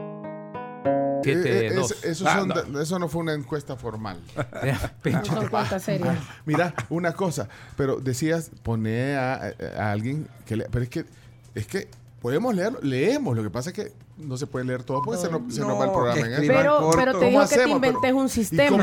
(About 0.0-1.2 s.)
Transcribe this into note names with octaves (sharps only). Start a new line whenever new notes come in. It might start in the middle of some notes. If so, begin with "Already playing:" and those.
Already playing: D#3 G#3
D#4
B3
C#3